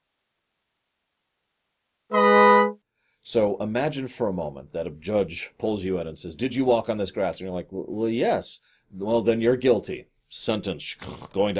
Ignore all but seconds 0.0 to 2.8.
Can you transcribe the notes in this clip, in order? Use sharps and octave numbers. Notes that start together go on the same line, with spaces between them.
G#3 B4 D#5 B5